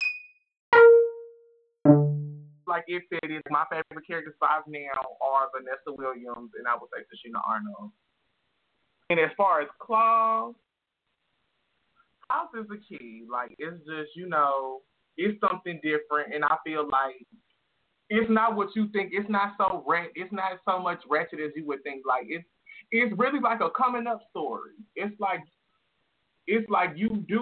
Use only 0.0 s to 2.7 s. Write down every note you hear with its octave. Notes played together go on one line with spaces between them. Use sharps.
D#7
A#4
D3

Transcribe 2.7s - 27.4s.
like it it is. My favorite characters five now are Vanessa Williams and I would say Tichina Arnold. And as far as Claws, Claws is the key. Like it's just, you know, it's something different and I feel like it's not what you think. It's not so rat. It's not so much ratchet as you would think. Like it's it's really like a coming up story. It's like it's like you do